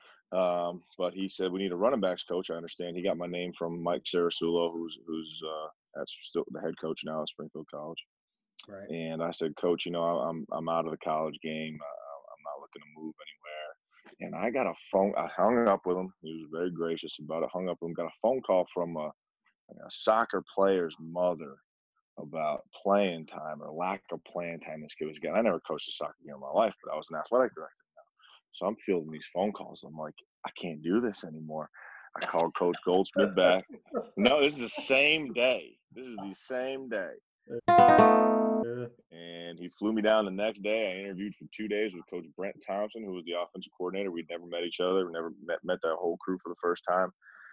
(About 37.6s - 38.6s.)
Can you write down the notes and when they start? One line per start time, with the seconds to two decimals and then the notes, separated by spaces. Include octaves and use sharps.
37.68 F4
37.78 B3
37.88 D#4
37.98 A3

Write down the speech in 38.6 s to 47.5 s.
And he flew me down the next day. I interviewed for two days with Coach Brent Thompson, who was the offensive coordinator. We'd never met each other. We never met, met that whole crew for the first time.